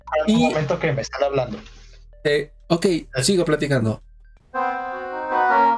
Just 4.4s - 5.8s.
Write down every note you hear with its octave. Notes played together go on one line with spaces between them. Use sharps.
B3 C4 C5
B3
F#4
D#4
B3 F#4 B4
A#3 C#4 A#4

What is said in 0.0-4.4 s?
y... Un momento que me están hablando. Eh, ok, sigo platicando.